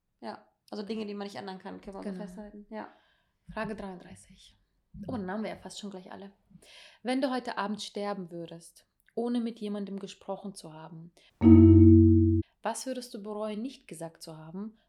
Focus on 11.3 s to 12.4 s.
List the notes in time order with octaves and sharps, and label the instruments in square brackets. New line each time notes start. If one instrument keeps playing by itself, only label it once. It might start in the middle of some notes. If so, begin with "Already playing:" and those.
[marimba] F#2 A#3 D#4 E4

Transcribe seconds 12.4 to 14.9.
was würdest du bereuen, nicht gesagt zu haben?